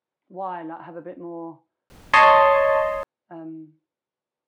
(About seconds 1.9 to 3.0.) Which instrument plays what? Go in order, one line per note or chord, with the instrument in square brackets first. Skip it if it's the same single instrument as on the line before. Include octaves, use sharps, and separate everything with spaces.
[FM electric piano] C#5 D#5 A5 C6